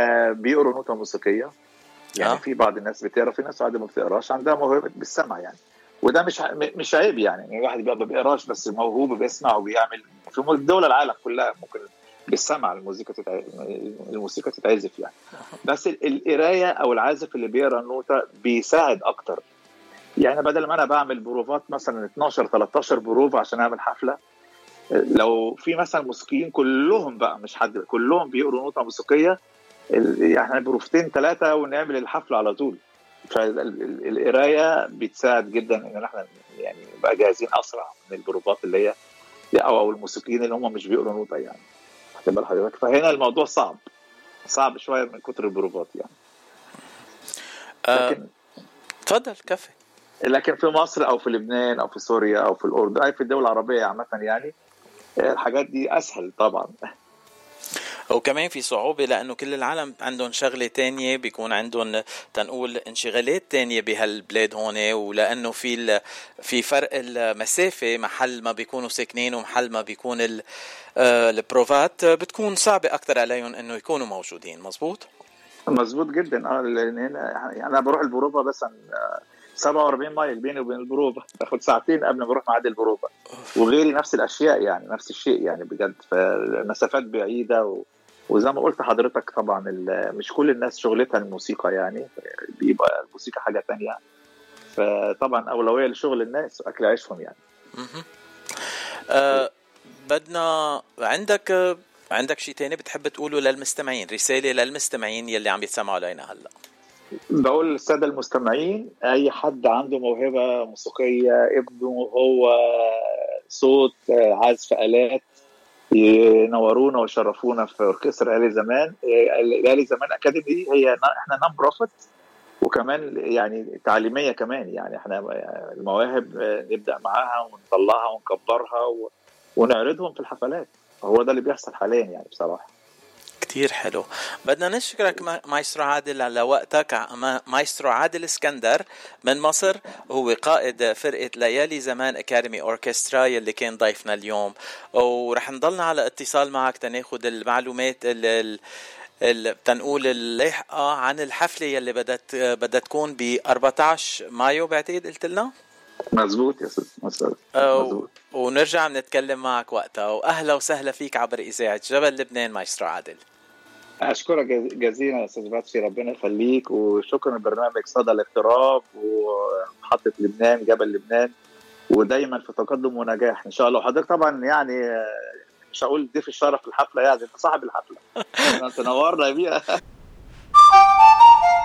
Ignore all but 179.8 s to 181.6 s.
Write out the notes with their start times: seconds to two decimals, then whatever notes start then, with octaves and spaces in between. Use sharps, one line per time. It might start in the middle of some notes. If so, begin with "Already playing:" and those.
180.54 D6
180.71 G5
180.98 A5
181.19 A#5
181.41 F5